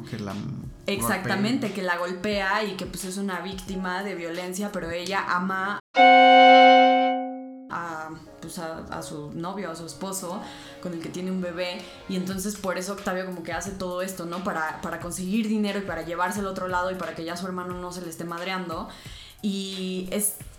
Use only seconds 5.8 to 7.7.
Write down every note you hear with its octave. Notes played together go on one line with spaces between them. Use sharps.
C4 F#5